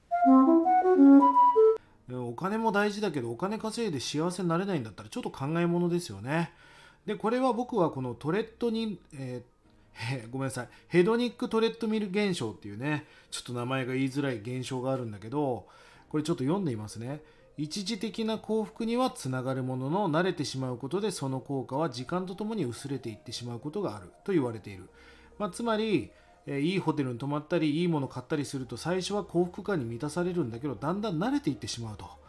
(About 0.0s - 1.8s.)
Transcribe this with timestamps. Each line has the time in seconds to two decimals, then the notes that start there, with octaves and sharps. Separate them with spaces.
0.12 F5
0.25 C4
0.46 E4
0.64 F#5
0.83 F#4
0.97 C#4
1.21 B5
1.35 B5
1.56 A4